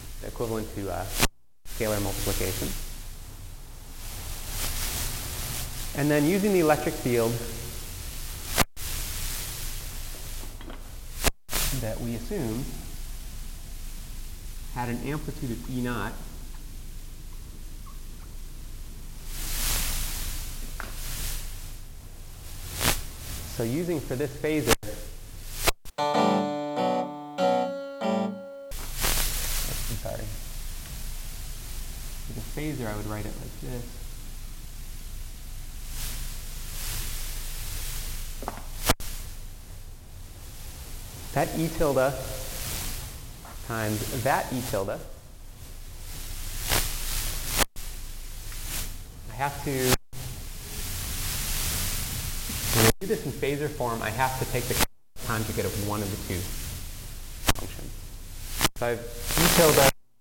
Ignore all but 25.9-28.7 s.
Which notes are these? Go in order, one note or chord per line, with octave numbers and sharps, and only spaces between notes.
D3 D4
A2 D3 E3 G3 D4
B2 F#3
B2 F#3 C#4
A2 G3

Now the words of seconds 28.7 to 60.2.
I'm sorry, for the phasor I would write it like this. That E tilde times that E tilde. I have to, I do this in phasor form, I have to take the conjugate of one of the two functions. So I've e tilde